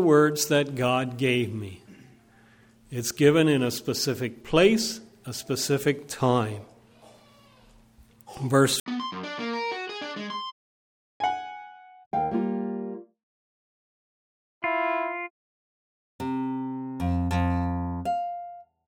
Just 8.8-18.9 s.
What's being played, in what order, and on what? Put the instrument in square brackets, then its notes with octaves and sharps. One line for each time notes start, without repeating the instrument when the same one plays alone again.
[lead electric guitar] B3
C6
F#2
D4
A#3
A#4
F#4
G#4
D4
G#3
C6
[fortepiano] F#5 G#5
[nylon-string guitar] D#2 F5 G5
G3 A#3 F4
[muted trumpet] E4 [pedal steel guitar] F4
[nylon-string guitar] C3
F2
F2
F5